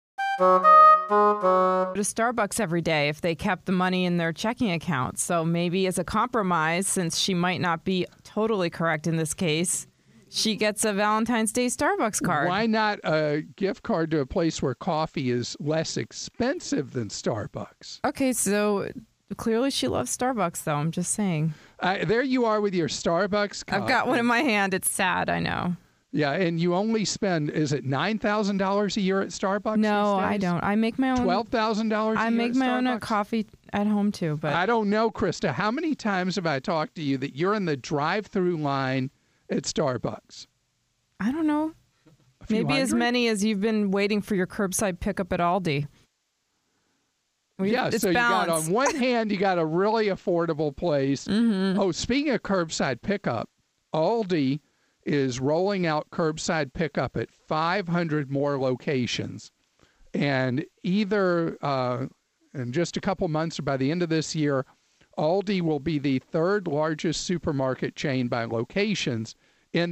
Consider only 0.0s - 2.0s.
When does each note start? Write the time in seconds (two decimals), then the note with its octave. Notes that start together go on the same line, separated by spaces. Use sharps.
0.19 G5
0.40 F#3
0.64 D#5
1.10 G#3
1.42 F#3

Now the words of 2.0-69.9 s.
to Starbucks every day if they kept the money in their checking account. So maybe as a compromise, since she might not be totally correct in this case, she gets a Valentine's Day Starbucks card. Why not a gift card to a place where coffee is less expensive than Starbucks? Okay, so clearly she loves Starbucks, though. I'm just saying. Uh, there you are with your Starbucks. I've got one in my hand. It's sad, I know. Yeah, and you only spend is it nine thousand dollars a year at Starbucks? No, I don't. I make my own. Twelve thousand dollars. I make my own uh, coffee at home too, but I don't know, Krista. How many times have I talked to you that you're in the drive-through line at Starbucks? I don't know. Maybe as many as you've been waiting for your curbside pickup at Aldi. Yeah, it's so you got on one hand you got a really affordable place. Mm-hmm. Oh, speaking of curbside pickup, Aldi is rolling out curbside pickup at 500 more locations, and either uh, in just a couple months or by the end of this year, Aldi will be the third largest supermarket chain by locations in